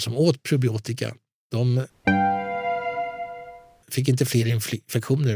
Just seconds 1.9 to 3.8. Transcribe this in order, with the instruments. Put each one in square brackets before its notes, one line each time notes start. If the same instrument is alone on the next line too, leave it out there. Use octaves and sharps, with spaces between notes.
[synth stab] G2 G5 [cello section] B4 F5